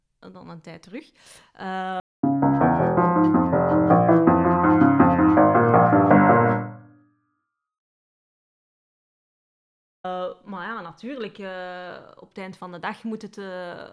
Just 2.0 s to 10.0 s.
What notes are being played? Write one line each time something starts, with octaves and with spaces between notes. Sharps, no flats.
C#3
C#2
E2
E1
F3
G#2
F2
F1
G#2
A#1
E3
F2
F3
G#2
C#3
F2
G#2
G#1
A#2
A#1
G2
G1
A#2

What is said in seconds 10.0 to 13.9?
maar ja, natuurlijk, uh, op het eind van de dag moet het,